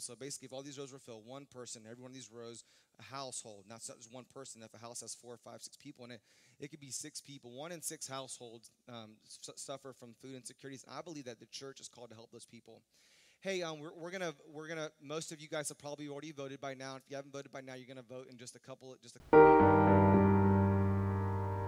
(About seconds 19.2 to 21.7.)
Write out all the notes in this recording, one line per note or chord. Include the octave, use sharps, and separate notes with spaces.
D#3 G4 A#4
G2
G2
G2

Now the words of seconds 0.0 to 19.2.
So basically, if all these rows were filled, one person, every one of these rows, a household, not just one person. If a house has four, five, six people in it, it could be six people. One in six households um, suffer from food insecurities. I believe that the church is called to help those people hey, um, we're, we're gonna we're gonna. Most of you guys have probably already voted by now. If you haven't voted by now, you're gonna vote in just a couple just a